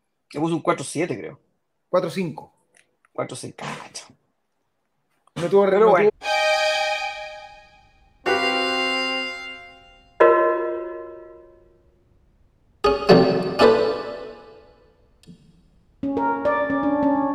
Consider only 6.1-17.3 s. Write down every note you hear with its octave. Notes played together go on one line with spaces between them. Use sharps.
D#5 G5 G#5
C4 F#4 G4 B4 F5
F4 F#4 A#4 C#5 D#5
C#4 G#4
C3 D#3 F#3 G3 A3 C4
C#4 D4 E4 A4 B4 C5
C#4
A#4
D5
C#4
D4
C#4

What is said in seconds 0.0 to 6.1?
Le puso un 4-7, creo. 4-5. 4-6, cacho. No tuvo, Pero no bueno.